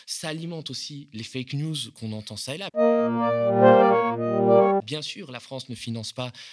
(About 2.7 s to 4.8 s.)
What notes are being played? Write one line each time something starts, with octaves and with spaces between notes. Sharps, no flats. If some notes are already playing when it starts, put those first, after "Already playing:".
A#3 D#5
A#2
A#2 D5
G3
A#3 C5
A#2 D5
C#5
A#2
D#5
G3
A#3 D5
C#5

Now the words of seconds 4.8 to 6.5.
Bien sûr, la France ne finance pas